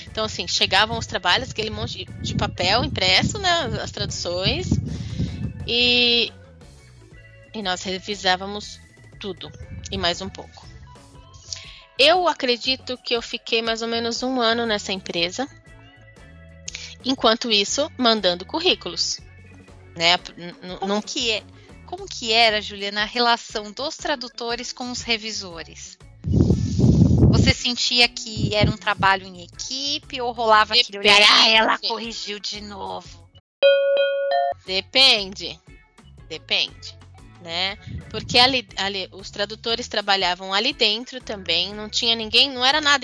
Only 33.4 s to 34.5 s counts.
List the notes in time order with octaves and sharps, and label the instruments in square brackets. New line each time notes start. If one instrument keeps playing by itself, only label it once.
[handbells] C#5
C#5
F5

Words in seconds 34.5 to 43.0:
Depende. Depende. Né? Porque ali, ali, os tradutores trabalhavam ali dentro também, não tinha ninguém, não era nada